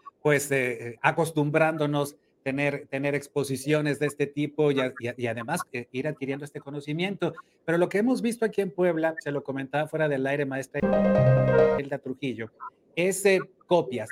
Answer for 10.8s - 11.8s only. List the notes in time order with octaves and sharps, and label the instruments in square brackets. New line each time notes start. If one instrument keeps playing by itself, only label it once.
[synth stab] G3 [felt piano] C5
[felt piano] D#5
C5
[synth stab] C3 [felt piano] D#5
[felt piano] C5
D#5
[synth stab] A#4 [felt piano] C5
[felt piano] D#5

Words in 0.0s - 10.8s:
pues eh, acostumbrándonos tener, tener exposiciones de este tipo y, y, además eh, ir adquiriendo este conocimiento. Pero lo que hemos visto aquí en Puebla, se lo comentaba fuera del aire maestra